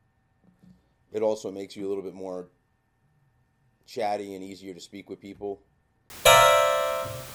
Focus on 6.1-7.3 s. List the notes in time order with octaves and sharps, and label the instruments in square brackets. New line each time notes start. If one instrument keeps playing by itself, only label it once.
[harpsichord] C5 D5 E5 F5 G#5 A#5